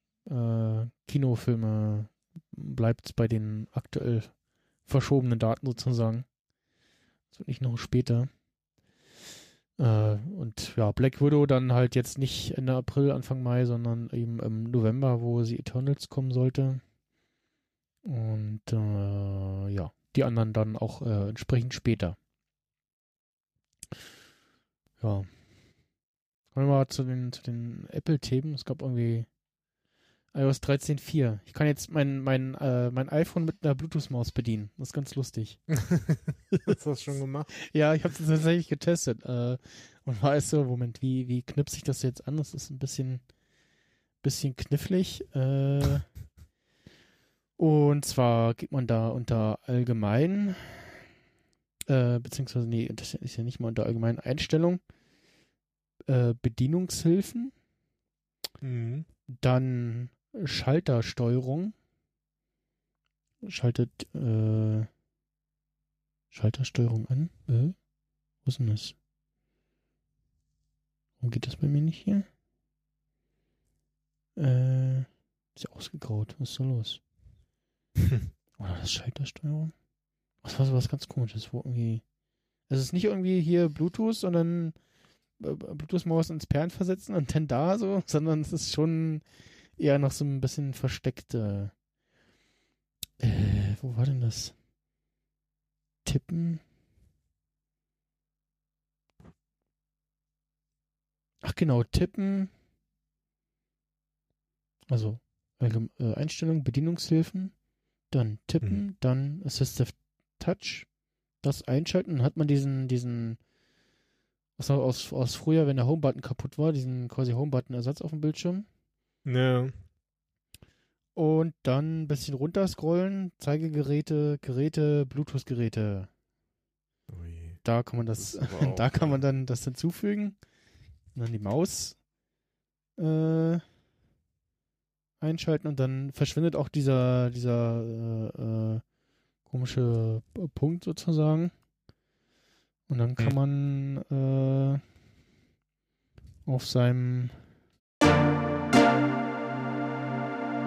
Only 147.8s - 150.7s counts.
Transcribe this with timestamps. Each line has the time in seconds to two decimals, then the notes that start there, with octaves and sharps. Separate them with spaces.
148.01 F2 D3 A#3 D4 D5
148.73 C3 A#3 D4 F5